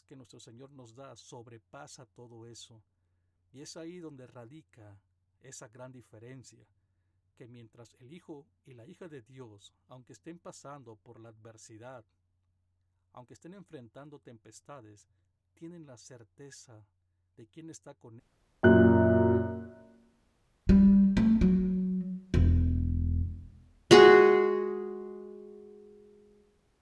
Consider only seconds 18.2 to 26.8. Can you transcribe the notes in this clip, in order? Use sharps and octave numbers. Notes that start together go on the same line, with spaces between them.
F#2 A#2 F#6
G3
A3
F#3
E1
G#3 F#4 G#4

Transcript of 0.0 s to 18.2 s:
que nuestro Señor nos da sobrepasa todo eso. Y es ahí donde radica esa gran diferencia, que mientras el Hijo y la hija de Dios, aunque estén pasando por la adversidad, aunque estén enfrentando tempestades, tienen la certeza de quién está con